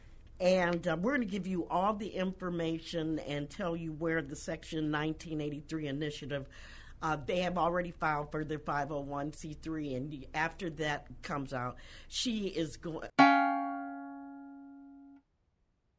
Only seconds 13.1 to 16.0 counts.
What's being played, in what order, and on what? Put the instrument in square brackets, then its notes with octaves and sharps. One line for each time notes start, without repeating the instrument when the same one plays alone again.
[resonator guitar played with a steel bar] C#4 F5 G5